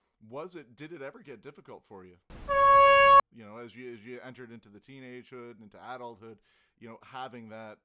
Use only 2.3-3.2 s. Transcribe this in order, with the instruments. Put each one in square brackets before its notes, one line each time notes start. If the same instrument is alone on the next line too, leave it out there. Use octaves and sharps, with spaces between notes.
[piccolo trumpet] C#5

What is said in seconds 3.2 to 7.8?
You know, as you as you entered into the teenagehood, and into adulthood, you know, having that